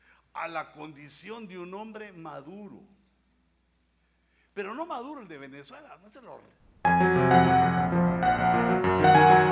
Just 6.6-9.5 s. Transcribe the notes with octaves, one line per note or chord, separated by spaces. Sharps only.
F2 G#5
F#3
C3
F2 F#5
F2
F2
A#1
F3
A#1
A#1 F#5
A#1
A#2
F#3
F#2
D#3 F#5
D#3 G#5
F#3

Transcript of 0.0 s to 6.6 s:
a la condición de un hombre maduro. Pero no maduro el de Venezuela, no se lo